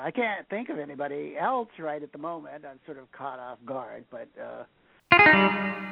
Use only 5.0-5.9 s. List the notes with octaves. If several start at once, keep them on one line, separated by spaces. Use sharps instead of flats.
F4
G#4
D#4
G3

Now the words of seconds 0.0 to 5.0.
I can't think of anybody else right at the moment. I'm sort of caught off guard, but uh